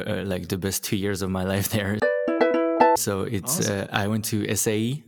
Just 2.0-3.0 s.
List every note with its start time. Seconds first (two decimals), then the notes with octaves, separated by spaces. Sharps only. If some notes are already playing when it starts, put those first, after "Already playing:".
2.02 B4 D5
2.28 E4
2.41 B4 E5
2.54 E4
2.80 B4 E5 A5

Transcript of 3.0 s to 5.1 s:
So it's awesome. uh, I went to SAE.